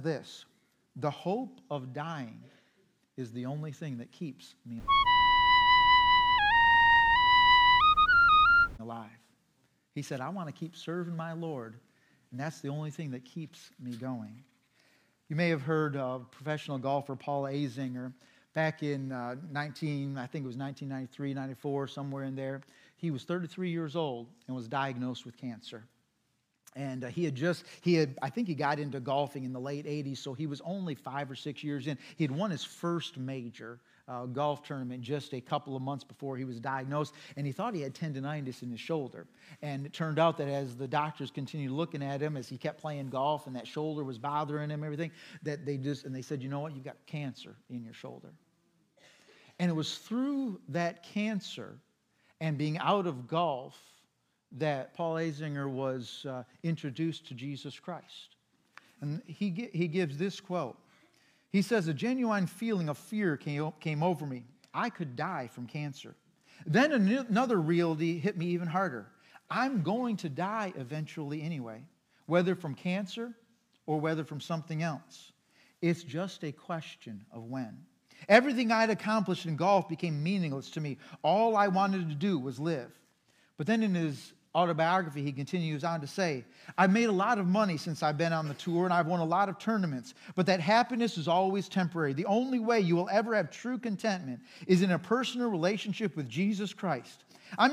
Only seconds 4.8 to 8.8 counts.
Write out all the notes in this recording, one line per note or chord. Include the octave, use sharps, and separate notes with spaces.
C#6
B5
G#5
A#5
B5
D#6
D#6
F#6
F6
D#6
F6